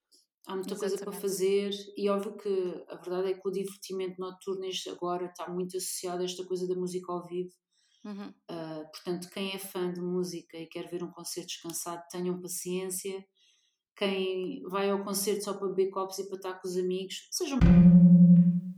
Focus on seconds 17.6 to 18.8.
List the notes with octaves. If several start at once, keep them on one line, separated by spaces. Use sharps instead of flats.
F3 F#3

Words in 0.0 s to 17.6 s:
há muita Exatamente. coisa para fazer e óbvio que a verdade é que o divertimento noturno agora está muito associado a esta coisa da música ao vivo Uhum. Uh, portanto, quem é fã de música e quer ver um concerto descansado, tenham paciência. Quem vai ao concerto só para beber copos e para estar com os amigos, sejam